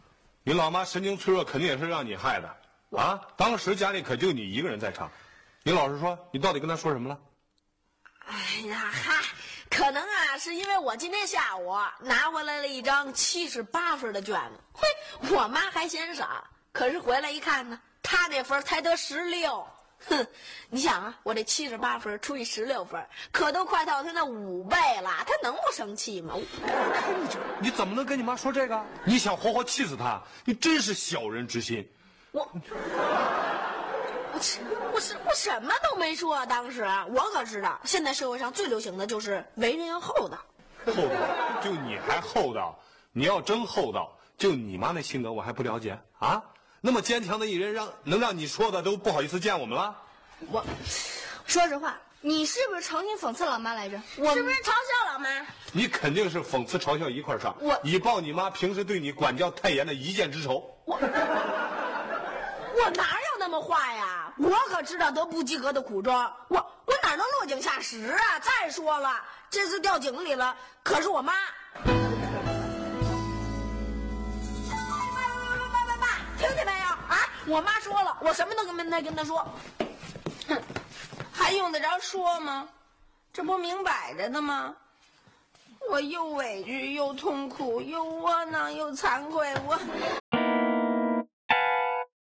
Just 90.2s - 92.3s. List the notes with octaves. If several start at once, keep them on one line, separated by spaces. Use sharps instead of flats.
A#3 B3 D#4 E4
B4 F5 F#5 G#5 A5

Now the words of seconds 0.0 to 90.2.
你老妈神经脆弱，肯定也是让你害的啊！当时家里可就你一个人在场。你老实说，你到底跟他说什么了？哎呀嗨，可能啊，是因为我今天下午拿回来了一张七十八分的卷子，嘿，我妈还嫌少，可是回来一看呢，她那分才得十六。哼，你想啊，我这七十八分除以十六分，可都快到他那五倍了，他能不生气吗？你怎么能跟你妈说这个？你想活活气死他？你真是小人之心。我，我是我是我什么都没说啊！当时我可知道，现在社会上最流行的就是为人要厚道。厚道，就你还厚道？你要真厚道，就你妈那性格我还不了解啊？那么坚强的一人让能让你说的都不好意思见我们了？我说实话，你是不是诚心讽刺老妈来着？我是不是嘲笑老妈？你肯定是讽刺嘲笑一块儿上，我以报你妈平时对你管教太严的一箭之仇。我哪有那什么话呀？我可知道得不及格的苦衷，我我哪能落井下石啊？再说了，这次掉井里了，可是我妈。妈妈妈妈，听见没有啊？我妈说了，我什么都跟没跟她说。哼，还用得着说吗？这不明摆着的吗？我又委屈又痛苦又窝囊又惭愧，我